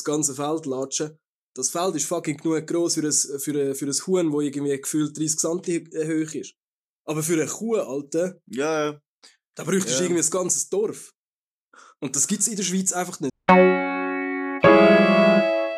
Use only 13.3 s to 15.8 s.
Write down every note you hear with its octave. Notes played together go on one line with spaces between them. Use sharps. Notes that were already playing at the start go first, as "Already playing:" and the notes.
F#3 C#4 F#4
F3 G3 G#3 E4 G#4 C#5 E5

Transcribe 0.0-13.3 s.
ganze Feld latschen, das Feld ist fucking genug gross für ein, für ein, für ein Huhn, wo irgendwie gefühlt 30 cm hoch ist. Aber für eine Kuh, Alter, Ja, ja. da bräuchtest du Ja. irgendwie ein ganzes Dorf. Und das gibt's in der Schweiz einfach nicht.